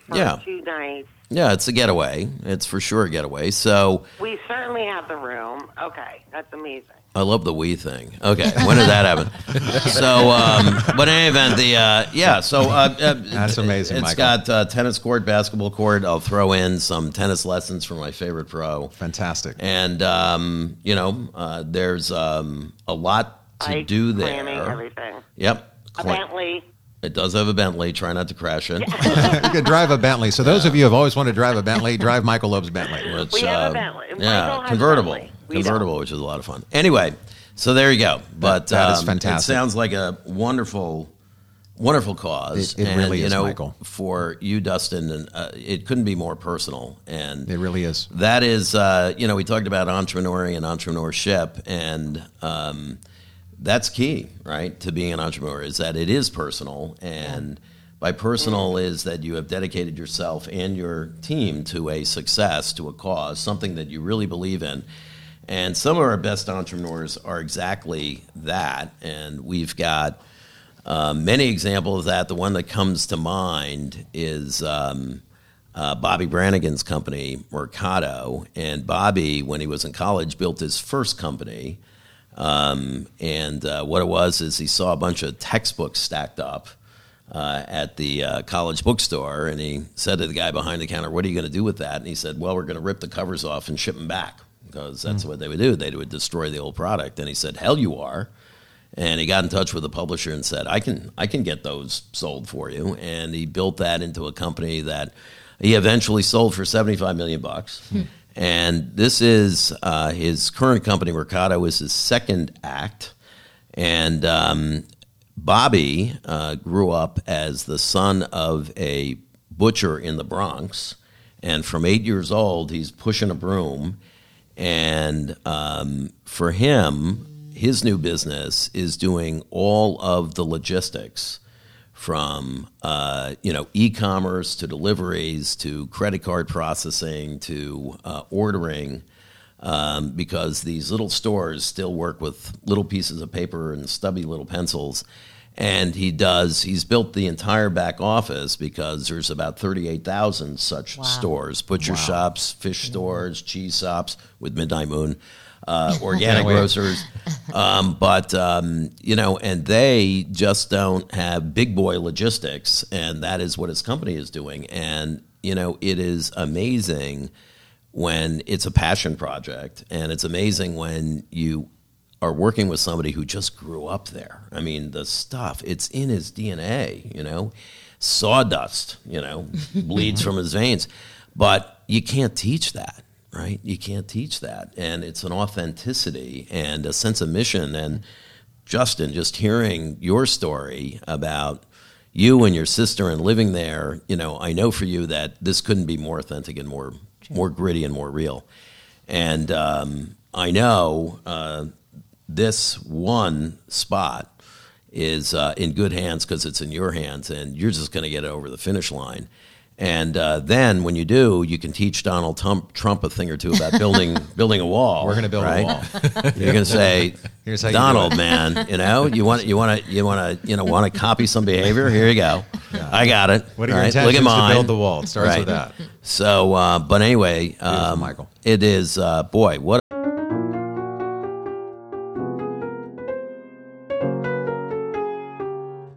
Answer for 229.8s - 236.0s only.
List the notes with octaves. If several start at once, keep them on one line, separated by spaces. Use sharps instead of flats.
C#4
D4
D#4
A#2 F3 A#3 E4
F4
F#4
F#4
G4
G4
G4
C3 F3 G#3 B3 F#4
G#4
A#4
B4
C5
C#5
C#3 F#3 A#3 C5
B4
A#4
A4
G#4
G4